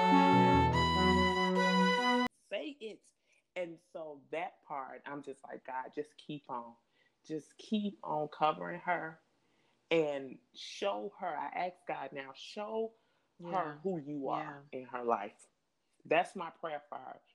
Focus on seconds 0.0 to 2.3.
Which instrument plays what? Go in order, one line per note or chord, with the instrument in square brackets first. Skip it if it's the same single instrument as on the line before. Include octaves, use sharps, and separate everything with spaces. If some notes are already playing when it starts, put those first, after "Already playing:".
Already playing: [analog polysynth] F#3 [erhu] A4
[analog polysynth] C#4
B2
E2
[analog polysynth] E2 [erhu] B5
[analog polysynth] F#3
F#3
F#3
[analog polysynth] B4 [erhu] B5
[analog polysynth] B4
B3